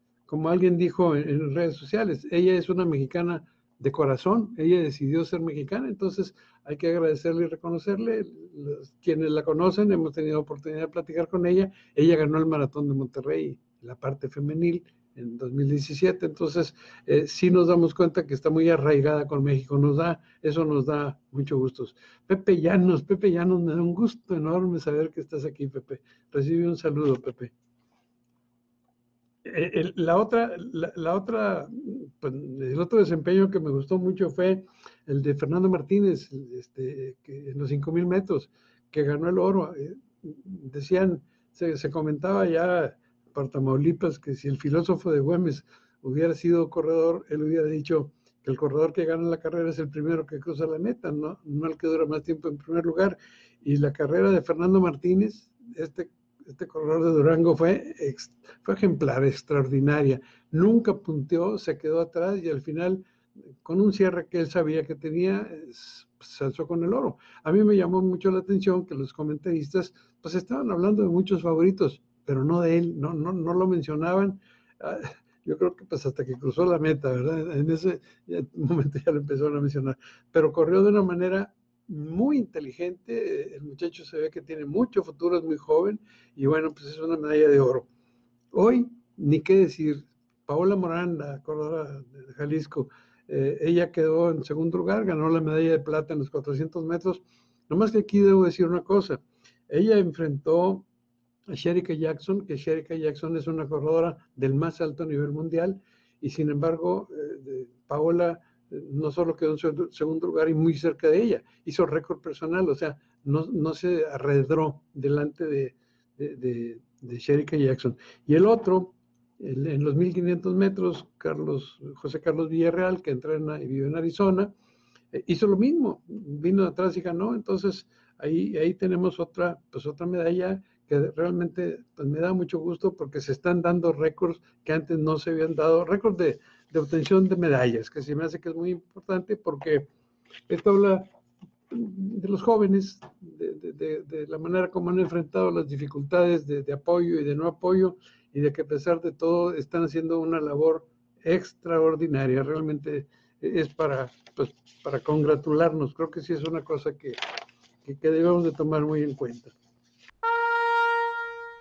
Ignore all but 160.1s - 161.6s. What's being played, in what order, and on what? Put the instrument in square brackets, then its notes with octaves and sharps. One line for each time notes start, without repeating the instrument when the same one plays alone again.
[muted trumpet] A#4